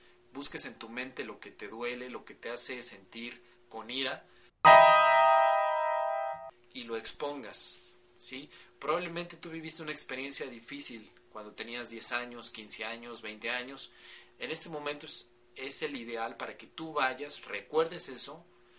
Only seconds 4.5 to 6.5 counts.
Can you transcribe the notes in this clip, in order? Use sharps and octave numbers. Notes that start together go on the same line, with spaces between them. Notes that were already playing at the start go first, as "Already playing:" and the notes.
D#5 E5 G5 A#5 B5 D#6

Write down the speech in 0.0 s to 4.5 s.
busques en tu mente lo que te duele, lo que te hace sentir con ira